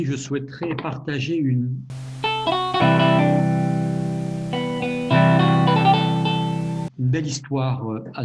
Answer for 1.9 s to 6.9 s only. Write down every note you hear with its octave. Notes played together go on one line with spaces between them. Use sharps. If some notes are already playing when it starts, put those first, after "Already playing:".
Already playing: C3
A4
E4
F#4
F#4
C3 E3 G3 E4
E4
D4
B3
B3
C3 E3 G3 E4
F#4
B4
A4
G4
A4
A4